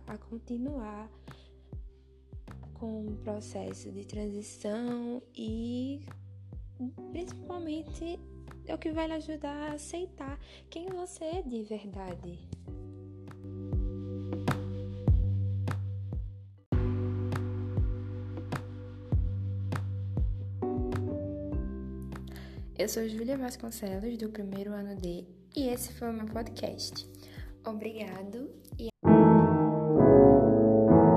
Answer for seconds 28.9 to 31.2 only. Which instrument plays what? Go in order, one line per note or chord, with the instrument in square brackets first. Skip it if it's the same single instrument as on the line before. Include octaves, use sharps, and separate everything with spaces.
[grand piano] F#2 E3 A3 [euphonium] D#3
[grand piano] B1 A2 F#3 B3 E4 [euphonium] C#3
[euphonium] A2
[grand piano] F#2 E3 B3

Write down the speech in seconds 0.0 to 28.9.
a continuar com o processo de transição e principalmente é o que vai lhe ajudar a aceitar quem você é de verdade. Eu sou Júlia Vasconcelos, do primeiro ano D, e esse foi o meu podcast. Obrigado e